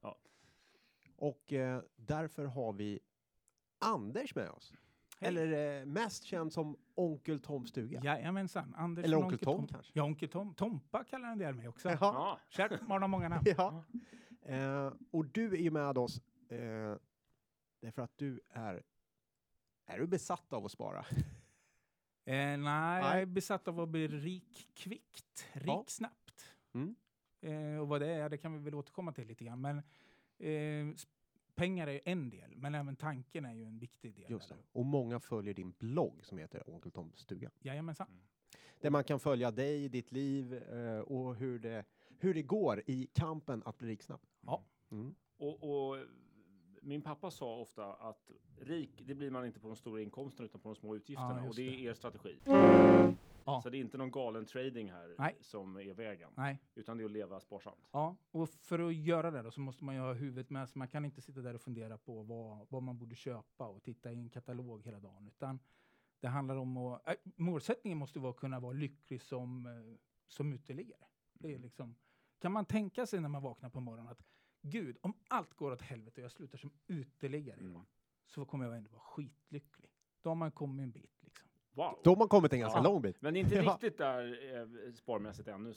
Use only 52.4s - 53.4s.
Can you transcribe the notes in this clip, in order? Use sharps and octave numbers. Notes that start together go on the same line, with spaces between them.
A2 F3 G3 C#4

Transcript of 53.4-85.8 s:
Ja. Så det är inte någon galen trading här Nej. som är vägen. Nej. Utan det är att leva sparsamt. Ja, och för att göra det då så måste man ju ha huvudet med sig. Man kan inte sitta där och fundera på vad, vad man borde köpa och titta i en katalog hela dagen. Utan det handlar om att... Äh, målsättningen måste vara att kunna vara lycklig som, eh, som uteliggare. Det är liksom, kan man tänka sig när man vaknar på morgonen att Gud, om allt går åt helvete och jag slutar som uteliggare Mm. så kommer jag ändå vara skitlycklig. Då har man kommit en bit liksom. Wow! Då har man kommit en ganska Ja. lång bit. Men det är inte Ja. riktigt där eh, sparmässigt ännu.